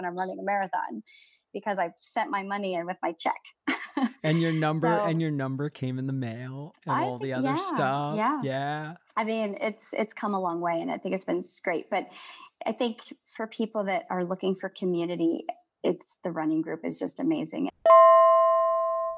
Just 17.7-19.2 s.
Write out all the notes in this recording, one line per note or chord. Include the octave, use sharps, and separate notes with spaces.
E5 C6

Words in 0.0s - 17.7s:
I'm running a marathon because I've sent my money in with my check. and your number so, and your number came in the mail and I all think, the other yeah, stuff. Yeah. Yeah. I mean, it's it's come a long way and I think it's been great. But I think for people that are looking for community, it's the running group is just amazing.